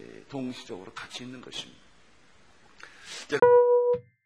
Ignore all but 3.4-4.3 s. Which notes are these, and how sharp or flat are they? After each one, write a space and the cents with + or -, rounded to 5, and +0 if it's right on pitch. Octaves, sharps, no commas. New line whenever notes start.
B4 -25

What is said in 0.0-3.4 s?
동시적으로 같이 있는 것입니다. 자,